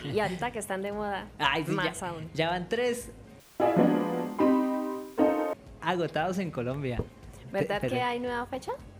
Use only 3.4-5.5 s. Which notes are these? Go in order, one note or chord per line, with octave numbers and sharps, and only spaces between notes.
E4 F4 G#4 D5 E5
F3 F#3 G#3 A#3 B3 D4
C4 D#4 G4 B5 C6
C#4 D#4 F4 A4 A#4 C5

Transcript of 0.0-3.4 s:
Y ahorita que están de moda, Ay, sí, más ya, aún. ya van tres